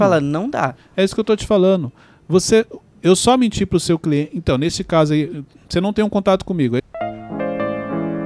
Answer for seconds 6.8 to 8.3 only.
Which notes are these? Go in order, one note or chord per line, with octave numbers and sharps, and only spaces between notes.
E5
A2 D#5 F5
E3 G#3 C#4
C5 D5
A2 C5 D5
E3 G#3 C#4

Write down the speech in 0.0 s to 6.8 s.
falando, não dá. É isso que eu tô te falando. Você, eu só menti pro seu cliente. Então, nesse caso aí, você não tem um contato comigo, é